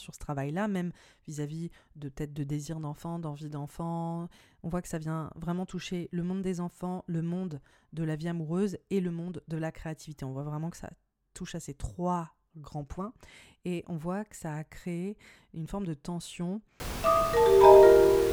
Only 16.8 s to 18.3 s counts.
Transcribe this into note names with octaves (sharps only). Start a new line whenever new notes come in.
E5 D6 D#6
A#4 A5
G4
G4 D#5 E5 G#5 A#5 B5
F4 A#4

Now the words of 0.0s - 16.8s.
sur ce travail-là, même vis-à-vis de peut-être de désir d'enfant, d'envie d'enfant. On voit que ça vient vraiment toucher le monde des enfants, le monde de la vie amoureuse et le monde de la créativité. On voit vraiment que ça touche à ces trois grands points et on voit que ça a créé une forme de tension,